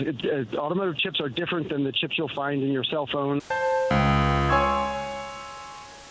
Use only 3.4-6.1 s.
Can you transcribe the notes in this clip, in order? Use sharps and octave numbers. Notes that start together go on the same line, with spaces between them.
C5 A5 G6
C#2 G5
C#5 G#5 C6 C#6 E6 G#6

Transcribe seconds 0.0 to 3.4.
It, it, automotive chips are different than the chips you'll find in your cell phone